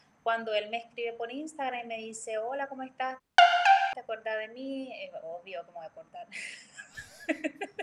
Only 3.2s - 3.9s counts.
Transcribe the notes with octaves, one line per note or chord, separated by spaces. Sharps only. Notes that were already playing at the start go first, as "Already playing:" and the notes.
F5
G5